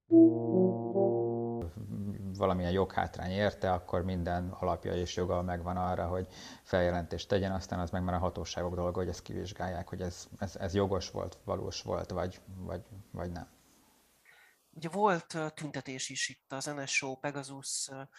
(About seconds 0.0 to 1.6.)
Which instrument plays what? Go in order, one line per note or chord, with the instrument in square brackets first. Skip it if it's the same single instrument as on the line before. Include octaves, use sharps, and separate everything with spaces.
[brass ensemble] A#2 E4
F#3
A#2 G3